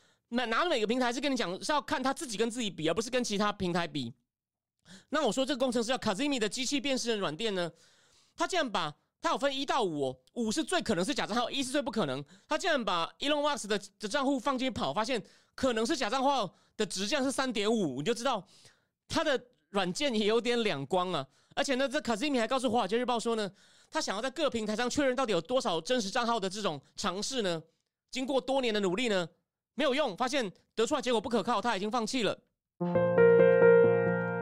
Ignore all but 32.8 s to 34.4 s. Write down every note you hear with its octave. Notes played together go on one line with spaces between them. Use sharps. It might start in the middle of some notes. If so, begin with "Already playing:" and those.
Already playing: F3
A#2 C5
F3 A#4
F3 C5
F3 A#4
A#2
F3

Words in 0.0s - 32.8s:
拿拿每个平台是跟你讲是要看他自己跟自己比，而不是跟其他平台比。那我说这个工程师叫 Kazimi 的机器辨识的软件呢，他竟然把他有分一到五，五是最可能是假账号，一是最不可能。他竟然把 Elon Musk 的的账户放进去跑，发现可能是假账号的值降是三点五，你就知道 他的。软件也有点两光啊，而且呢，这卡西米还告诉《华尔街日报》说呢，他想要在各平台上确认到底有多少真实账号的这种尝试呢，经过多年的努力呢，没有用，发现得出来结果不可靠，他已经放弃了。